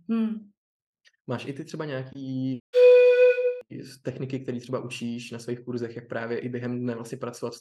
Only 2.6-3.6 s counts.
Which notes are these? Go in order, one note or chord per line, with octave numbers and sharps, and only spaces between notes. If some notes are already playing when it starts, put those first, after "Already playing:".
B4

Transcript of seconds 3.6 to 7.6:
techniky, které třeba učíš na svých kurzech, jak právě i během dne vlastně pracovat s